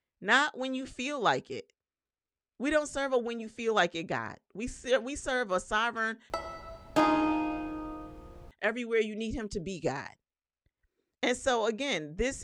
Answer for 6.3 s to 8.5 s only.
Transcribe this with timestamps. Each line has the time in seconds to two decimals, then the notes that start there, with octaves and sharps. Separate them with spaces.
6.34 E5
6.96 F3 A#3 D#4 G#4